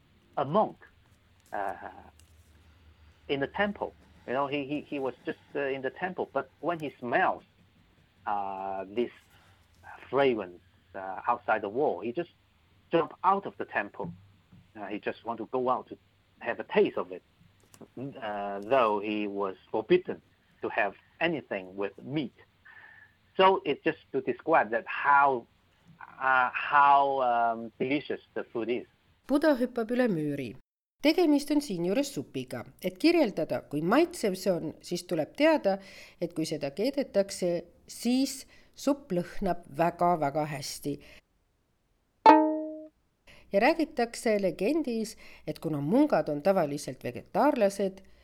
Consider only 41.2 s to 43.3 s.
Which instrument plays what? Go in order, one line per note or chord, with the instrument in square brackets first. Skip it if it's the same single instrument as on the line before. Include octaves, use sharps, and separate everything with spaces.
[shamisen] D#4 A4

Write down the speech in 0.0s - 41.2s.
a monk uh, in the temple. You know, he, he, he was just uh, in the temple, but when he smells uh, this fragrance uh, outside the wall, he just jump out of the temple uh, he just want to go out to have a taste of it, though he was forbidden to have anything with meat. So it's just to describe that how uh, how um, delicious the food is. Buda hüppab üle müüri. tegemist on siinjuures supiga, et kirjeldada, kui maitsev see on, siis tuleb teada, et kui seda keedetakse, siis supp lõhnab väga-väga hästi